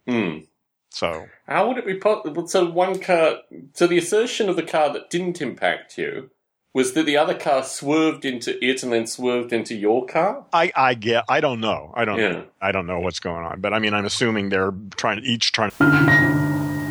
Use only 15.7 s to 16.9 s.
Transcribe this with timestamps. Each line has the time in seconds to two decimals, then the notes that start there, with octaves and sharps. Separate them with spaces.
15.80 D3 F6
16.00 D3
16.08 A#6
16.22 D3